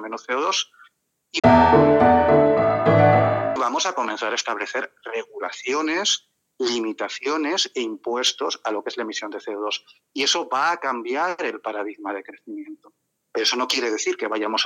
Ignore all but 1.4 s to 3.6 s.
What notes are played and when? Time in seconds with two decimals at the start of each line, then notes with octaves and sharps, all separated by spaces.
1.44 E2 E5 A5
1.73 D3 A3 E4
2.00 E2 D5 F#5
2.28 D3 A3 E4 E5
2.57 A1 E5
2.70 E5
2.85 A2 E3 D4 E5
2.98 D5 F#5
3.13 A1 E5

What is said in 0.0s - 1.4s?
menos CO2. Y